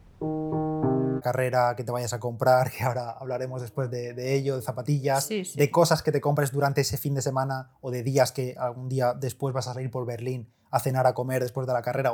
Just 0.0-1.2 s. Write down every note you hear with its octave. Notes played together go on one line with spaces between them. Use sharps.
D#3
D#3
C3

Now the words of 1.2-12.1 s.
carrera que te vayas a comprar, que ahora hablaremos después de, de ello, de zapatillas, de cosas que te compres durante ese fin de semana o de días que algún día después vas a salir por Berlín a cenar, a comer después de la carrera